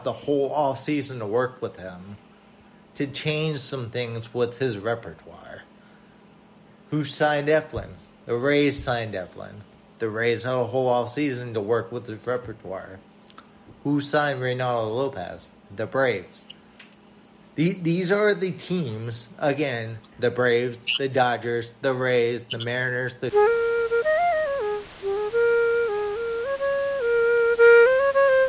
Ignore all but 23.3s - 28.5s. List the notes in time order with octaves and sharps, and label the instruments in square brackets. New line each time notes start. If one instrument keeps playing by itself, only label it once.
[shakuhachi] G#4
A#4
A#4
D#5
F5
D#5
C#5
G#4
G4
G#4
A#4
G#4
A#4
C#5
C#5
A#4
A#4
C5
C#5
C#5
C5